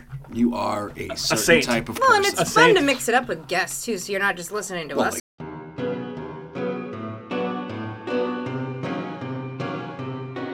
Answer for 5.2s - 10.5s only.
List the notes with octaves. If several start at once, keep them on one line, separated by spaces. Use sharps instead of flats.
D#2
C#3 F#3 B3
D#2
C#3 F#3 B3
A2
F#3 B3 D4 F#4
A2
F#3 B3 D4 F#4
C3
D#3 F#3 A#3 C#4
C3
D#3 F#3 A#3 C#4
C3
D#3 C#4 F#4